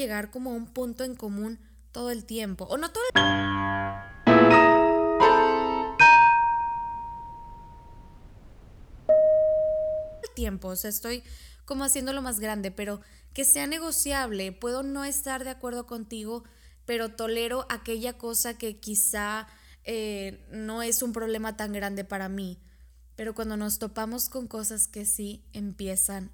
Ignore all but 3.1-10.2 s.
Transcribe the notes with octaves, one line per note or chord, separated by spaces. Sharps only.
G2 G#6 G7
A#2 A3 B3 E4 G#4 E5
A#5 D#6 A#6 D#7 E7
C4 A4 C5 A#5 B5
A#5 G6 D#7
D#5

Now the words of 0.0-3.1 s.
llegar como a un punto en común todo el tiempo. O no todo